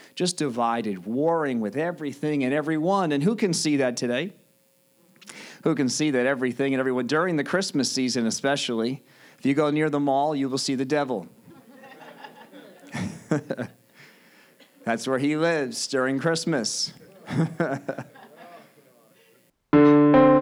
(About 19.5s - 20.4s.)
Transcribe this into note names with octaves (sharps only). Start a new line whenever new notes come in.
D3
C4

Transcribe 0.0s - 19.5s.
Just divided, warring with everything and everyone. And who can see that today? Who can see that everything and everyone, during the Christmas season especially, if you go near the mall, you will see the devil. That's where he lives during Christmas.